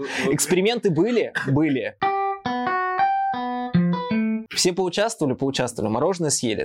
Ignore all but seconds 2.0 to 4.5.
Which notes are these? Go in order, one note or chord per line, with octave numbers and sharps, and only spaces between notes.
G4
B3
F#4
G5
B3
F3
B4
A3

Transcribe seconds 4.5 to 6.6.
Все поучаствовали? Поучаствовали. Мороженое съели?